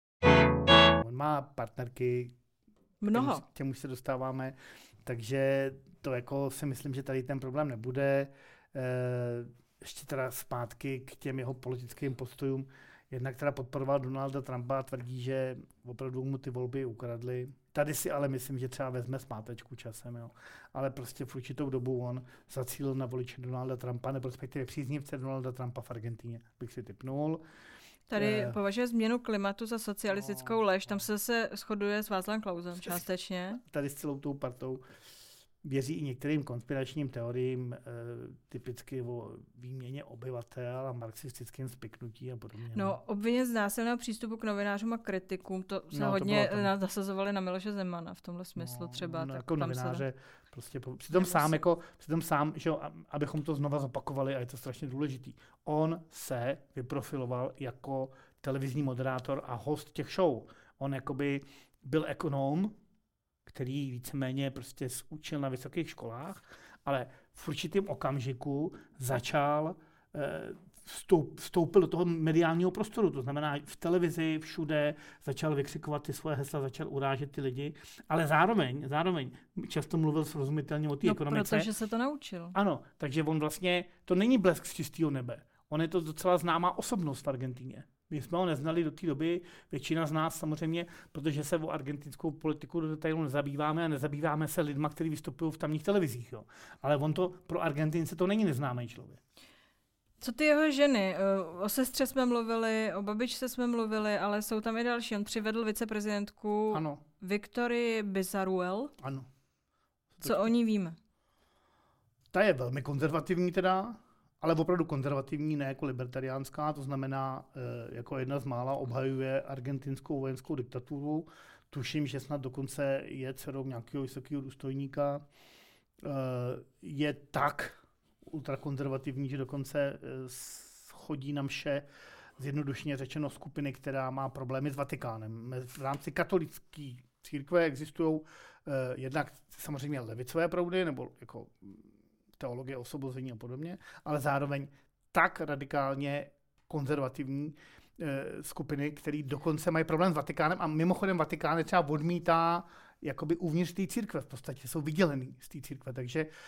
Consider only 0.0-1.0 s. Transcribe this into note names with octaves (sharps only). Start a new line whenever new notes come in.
E2 C#3 F#3 A3 B4
E2 E3 A3 C#5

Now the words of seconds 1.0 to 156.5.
On má partnerky, Mnoho. K těm už se dostáváme, takže to jako si myslím, že tady ten problém nebude. E, ještě teda zpátky k těm jeho politickým postojům. Jednak teda podporoval Donalda Trumpa a tvrdí, že opravdu mu ty volby ukradli. Tady si ale myslím, že třeba vezme zpátečku časem, jo. Ale prostě v určitou dobu on zacílil na voliče Donalda Trumpa, nebo respektive příznivce Donalda Trumpa v Argentíně, bych si typnul. Tady uh, považuje změnu klimatu za socialistickou no, lež, tam se zase shoduje s Václavem Klausem částečně. Tady s celou tou partou věří i některým konspiračním teoriím, e, typicky o výměně obyvatel a marxistickém spiknutí a podobně. No, obvině z násilného přístupu k novinářům a kritikům, to se no, hodně to nasazovali na Miloše Zemana v tomhle smyslu no, třeba. No, jako novináře, se... prostě po, přitom sám, jako, přitom sám, že abychom to znova zopakovali, a je to strašně důležitý, on se vyprofiloval jako televizní moderátor a host těch show. On jakoby byl ekonom, který víceméně prostě učil na vysokých školách, ale v určitém okamžiku začal eh, vstoup, vstoupil do toho mediálního prostoru, to znamená v televizi, všude, začal vykřikovat ty svoje hesla, začal urážet ty lidi, ale zároveň, zároveň často mluvil srozumitelně o té no, ekonomice. protože se to naučil. Ano, takže on vlastně, to není blesk z čistého nebe. On je to docela známá osobnost v Argentíně. My jsme ho neznali do té doby, většina z nás samozřejmě, protože se o argentinskou politiku do detailu nezabýváme a nezabýváme se lidma, kteří vystupují v tamních televizích. Jo. Ale on to pro Argentince to není neznámý člověk. Co ty jeho ženy? O sestře jsme mluvili, o babičce jsme mluvili, ale jsou tam i další. On přivedl viceprezidentku ano. Viktorii Bizaruel. Ano. Co o ní víme? Ta je velmi konzervativní teda, ale opravdu konzervativní, ne jako libertariánská, to znamená, eh, jako jedna z mála obhajuje argentinskou vojenskou diktaturu. Tuším, že snad dokonce je dcerou nějakého vysokého důstojníka. Eh, je tak ultrakonzervativní, že dokonce eh, chodí na mše zjednodušeně řečeno skupiny, která má problémy s Vatikánem. V rámci katolické církve existují jednak samozřejmě levicové proudy, nebo jako teologie osvobození a podobně, ale zároveň tak radikálně konzervativní e, skupiny, které dokonce mají problém s Vatikánem a mimochodem Vatikán je třeba odmítá jakoby uvnitř té církve v podstatě, jsou vydělený z té církve, takže